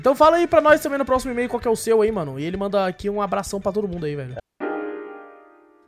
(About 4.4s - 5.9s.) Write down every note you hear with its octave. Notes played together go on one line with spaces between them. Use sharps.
D4 D#4 F4 G4 G#4 A#4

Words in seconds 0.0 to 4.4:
Então fala aí pra nós também no próximo e-mail qual que é o seu aí, mano. E ele manda aqui um abração pra todo mundo aí, velho.